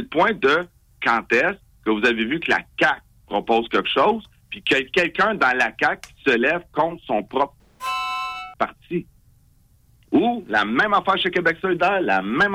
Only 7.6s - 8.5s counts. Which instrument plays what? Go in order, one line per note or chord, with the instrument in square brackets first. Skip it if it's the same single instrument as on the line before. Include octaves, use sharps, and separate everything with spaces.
[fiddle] F#5 E6 [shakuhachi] C6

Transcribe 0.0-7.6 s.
le point de quand est-ce que vous avez vu que la CAQ propose quelque chose, puis que quelqu'un dans la CAQ se lève contre son propre